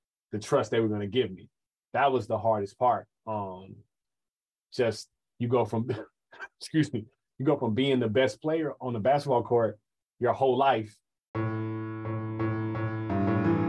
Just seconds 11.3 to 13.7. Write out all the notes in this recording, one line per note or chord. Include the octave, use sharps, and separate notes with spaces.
A2
A2
A2
A2
G2
A2
E3